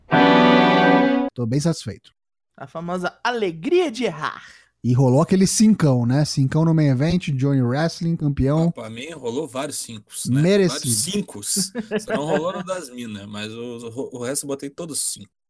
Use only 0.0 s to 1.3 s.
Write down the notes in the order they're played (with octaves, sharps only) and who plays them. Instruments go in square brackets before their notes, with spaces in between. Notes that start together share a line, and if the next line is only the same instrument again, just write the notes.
[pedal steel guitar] E3 F#3 D4 [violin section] B3 C#4 [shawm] G4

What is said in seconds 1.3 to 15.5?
Tô bem satisfeito. A famosa alegria de errar. E rolou aquele cincão, né? Cincão no main event, Johnny Wrestling, campeão. Ah, pra mim rolou vários cinco. Né? Merecido. Vários cinco. Só não rolou no das minas, mas o, o resto eu botei todos cinco.